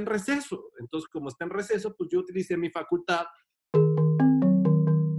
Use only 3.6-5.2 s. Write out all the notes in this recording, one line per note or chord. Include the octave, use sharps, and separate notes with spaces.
D#3 G#4
D#3
C4
F#3
D#3
D#3